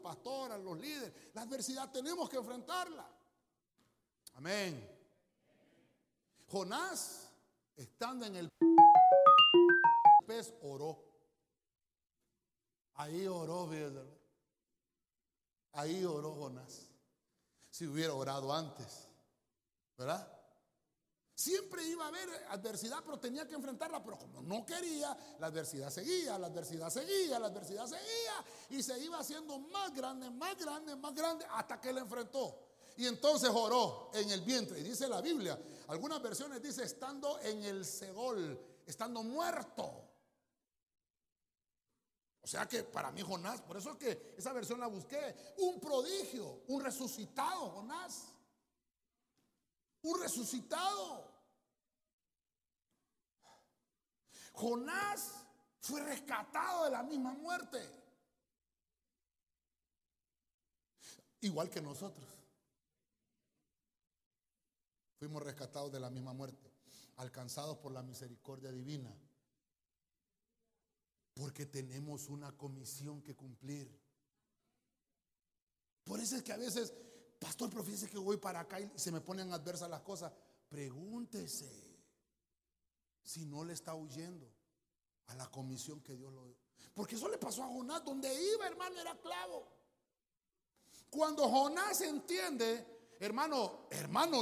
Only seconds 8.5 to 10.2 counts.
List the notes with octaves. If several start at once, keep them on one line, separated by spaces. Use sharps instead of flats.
E4
G#5
F#5
C#5
D#6
F7
F4
G6
A#5
G#5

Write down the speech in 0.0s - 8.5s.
pastor, a los líderes. La adversidad tenemos que enfrentarla. Amén. Jonás, estando en el